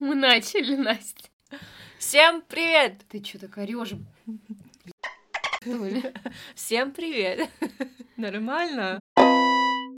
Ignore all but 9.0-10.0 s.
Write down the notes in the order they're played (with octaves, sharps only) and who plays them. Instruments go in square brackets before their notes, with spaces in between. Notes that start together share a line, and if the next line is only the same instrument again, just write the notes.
[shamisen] F3 D5 D#5 [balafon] C4 B4 [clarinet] B5